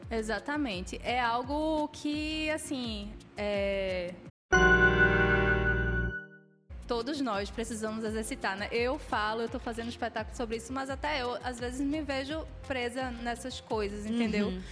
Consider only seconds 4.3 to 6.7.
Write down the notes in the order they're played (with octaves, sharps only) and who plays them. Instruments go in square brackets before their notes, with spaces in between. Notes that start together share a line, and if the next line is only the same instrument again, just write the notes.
[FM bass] A#1 [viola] D#3 G3 [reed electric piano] F#4 C6 [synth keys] F#6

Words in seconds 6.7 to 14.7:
todos nós precisamos exercitar, né? Eu falo, eu tô fazendo espetáculo sobre isso, mas até eu, às vezes, me vejo presa nessas coisas, entendeu?